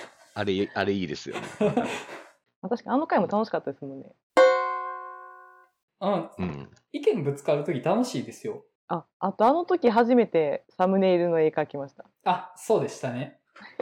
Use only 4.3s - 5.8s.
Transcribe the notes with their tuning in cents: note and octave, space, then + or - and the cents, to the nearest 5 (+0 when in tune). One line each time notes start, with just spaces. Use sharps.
F#4 -10 C5 -10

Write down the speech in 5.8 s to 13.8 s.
うん。うん。意見ぶつかるとき楽しいですよ。ああとあの時初めてサムネイルの絵描きましたあ、そうでしたね。